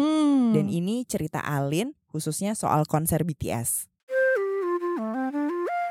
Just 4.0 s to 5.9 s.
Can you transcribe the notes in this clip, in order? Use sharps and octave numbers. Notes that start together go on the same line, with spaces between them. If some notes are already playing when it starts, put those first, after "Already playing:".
C5
G4
F4
F4
A3
C4
D4
F4
F5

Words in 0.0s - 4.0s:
Hmm. Dan ini cerita Alin khususnya soal konser BTS.